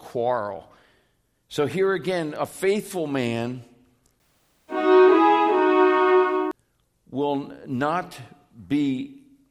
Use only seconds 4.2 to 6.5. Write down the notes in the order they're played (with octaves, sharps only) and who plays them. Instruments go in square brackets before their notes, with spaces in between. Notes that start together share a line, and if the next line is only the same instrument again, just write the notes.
[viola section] D#4 F#4
E4 G#4
D#4 F#4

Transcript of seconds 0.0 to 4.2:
quarrel. So here again, a faithful man